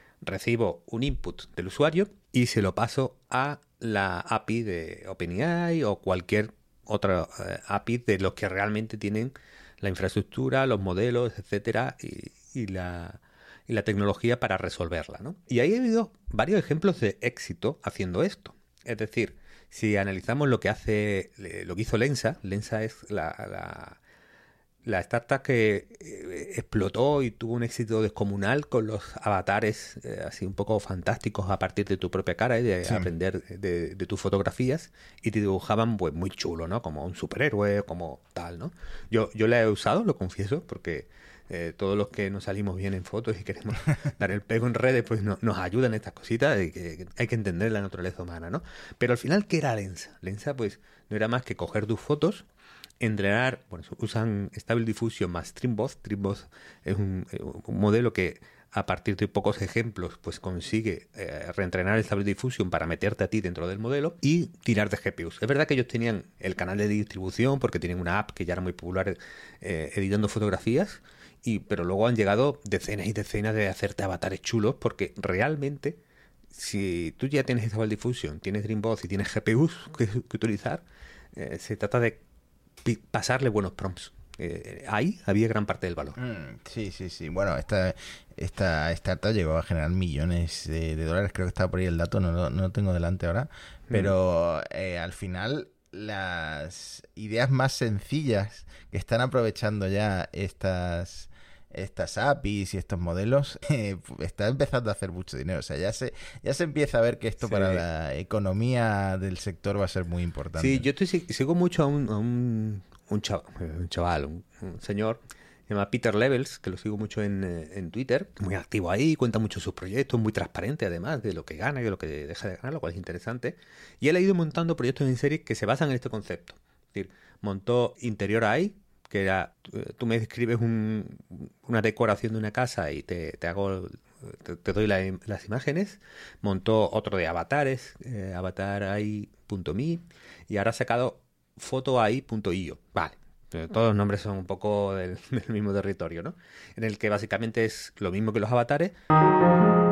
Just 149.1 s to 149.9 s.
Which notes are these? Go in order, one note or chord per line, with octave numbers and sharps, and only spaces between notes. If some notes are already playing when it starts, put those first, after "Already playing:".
Already playing: D#3 D#6
F#3
F3
G#3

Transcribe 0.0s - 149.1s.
recibo un input del usuario y se lo paso a la API de OpenAI o cualquier otra eh, API de los que realmente tienen la infraestructura, los modelos, etcétera, y, la, y la tecnología para resolverla. ¿no? Y ahí ha habido varios ejemplos de éxito haciendo esto. Es decir, si analizamos lo que hace, lo que hizo Lensa, Lensa es la, la startup que eh, explotó y tuvo un éxito descomunal con los avatares eh, así un poco fantásticos a partir de tu propia cara y de aprender de, tus fotografías y te dibujaban pues muy chulo, ¿no? Como un superhéroe, como tal, ¿no? Yo, yo la he usado, lo confieso, porque eh, todos los que nos salimos bien en fotos y queremos dar el pego en redes, pues nos ayudan estas cositas que, hay que entender la naturaleza humana, ¿no? Pero al final, ¿qué era Lensa? Lensa, pues, no era más que coger tus fotos entrenar, bueno, usan Stable Diffusion más Streamboth. Streamboth es eh, un, modelo que a partir de pocos ejemplos pues consigue eh, reentrenar el Stable Diffusion para meterte a ti dentro del modelo y tirar de GPUs. Es verdad que ellos tenían el canal de distribución porque tienen una app que ya era muy popular eh, editando fotografías, y, pero luego han llegado decenas y decenas de hacerte avatares chulos porque realmente si tú ya tienes Stable Diffusion, tienes Dreambox y tienes GPUs que, utilizar, se trata de pasarle buenos prompts. Eh, ahí había gran parte del valor. Mm, sí, sí, sí. Bueno, esta, esta startup llegó a generar millones de, dólares. Creo que está por ahí el dato, no, no, lo tengo delante ahora. Pero eh, al final, las ideas más sencillas que están aprovechando ya estas estas APIs y estos modelos, eh, está empezando a hacer mucho dinero. O sea, ya se, ya se empieza a ver que esto para la economía del sector va a ser muy importante. Sí, yo estoy, sigo mucho a un, a un, un chaval, un, señor, se llama Peter Levels, que lo sigo mucho en, eh, en, Twitter, muy activo ahí, cuenta mucho sus proyectos, muy transparente además de lo que gana y de lo que deja de ganar, lo cual es interesante. Y él ha ido montando proyectos en serie que se basan en este concepto. Es decir, montó Interior AI, que era, tú me describes una decoración de una casa y te, hago, te, doy las imágenes, montó otro de avatares, eh, avatar.ai.me y ahora ha sacado fotoai.io. Vale, todos los nombres son un poco del, mismo territorio, ¿no? En el que básicamente es lo mismo que los avatares,